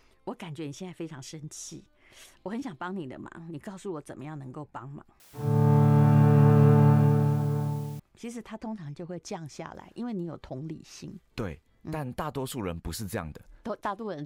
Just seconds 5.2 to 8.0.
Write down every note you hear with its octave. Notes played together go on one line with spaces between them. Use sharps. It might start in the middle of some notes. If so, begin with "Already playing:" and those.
A2 D3